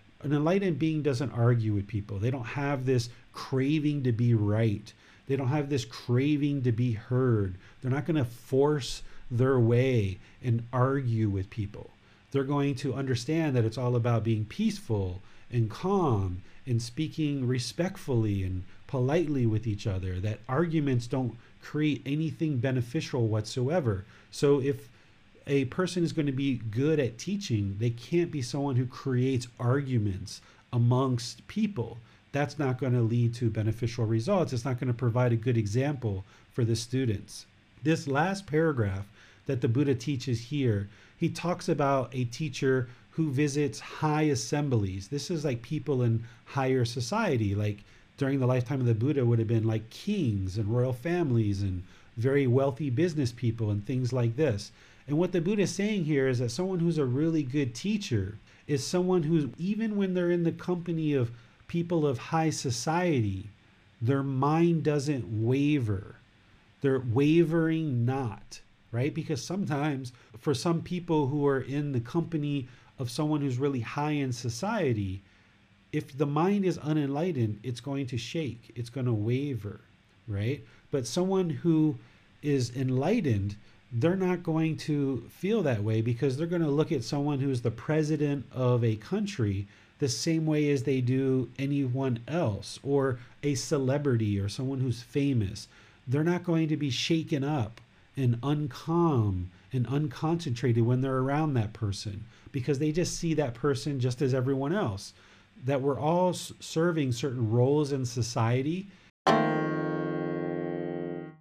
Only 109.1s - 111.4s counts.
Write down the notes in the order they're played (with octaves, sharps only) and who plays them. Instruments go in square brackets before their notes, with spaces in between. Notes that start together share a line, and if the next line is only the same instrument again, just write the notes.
[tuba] F2 [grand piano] D#3 [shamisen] A3 A#3 C4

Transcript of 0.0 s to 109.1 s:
An enlightened being doesn't argue with people. They don't have this craving to be right. They don't have this craving to be heard. They're not going to force their way and argue with people. They're going to understand that it's all about being peaceful and calm and speaking respectfully and politely with each other, that arguments don't create anything beneficial whatsoever. So if a person is going to be good at teaching, they can't be someone who creates arguments amongst people. That's not going to lead to beneficial results. It's not going to provide a good example for the students. This last paragraph that the Buddha teaches here, he talks about a teacher who visits high assemblies. This is like people in higher society, like during the lifetime of the Buddha would have been like kings and royal families and very wealthy business people and things like this. And what the Buddha is saying here is that someone who's a really good teacher is someone who's, even when they're in the company of people of high society, their mind doesn't waver. They're wavering not, right? Because sometimes for some people who are in the company of someone who's really high in society, if the mind is unenlightened, it's going to shake, it's going to waver, right? But someone who is enlightened, they're not going to feel that way because they're going to look at someone who's the president of a country the same way as they do anyone else or a celebrity or someone who's famous. They're not going to be shaken up and uncalm and unconcentrated when they're around that person because they just see that person just as everyone else. That we're all serving certain roles in society,